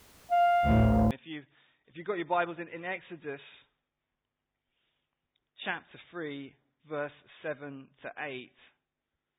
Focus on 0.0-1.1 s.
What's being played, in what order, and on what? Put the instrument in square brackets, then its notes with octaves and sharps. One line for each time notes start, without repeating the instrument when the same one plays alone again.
[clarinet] F5
[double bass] A1 D2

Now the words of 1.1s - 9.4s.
If, you, if you've got your Bibles in, in Exodus chapter 3, verse 7 to 8,